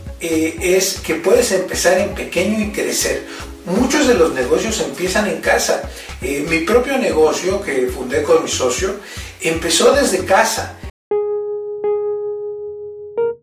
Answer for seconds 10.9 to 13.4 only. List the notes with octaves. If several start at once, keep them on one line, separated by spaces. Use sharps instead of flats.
G#4
G#4
A#4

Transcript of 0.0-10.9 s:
eh, es que puedes empezar en pequeño y crecer. Muchos de los negocios empiezan en casa. Eh, mi propio negocio que fundé con mi socio empezó desde casa.